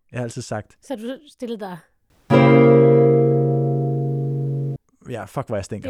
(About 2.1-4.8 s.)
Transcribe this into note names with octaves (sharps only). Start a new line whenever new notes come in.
C#3 A#3 E4 G4 A#4 C5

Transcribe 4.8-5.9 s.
Ja, fuck hvor jeg stinker.